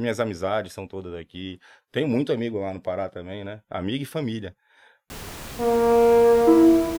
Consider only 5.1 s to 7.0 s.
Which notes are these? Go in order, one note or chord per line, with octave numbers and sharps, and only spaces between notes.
A#3
E4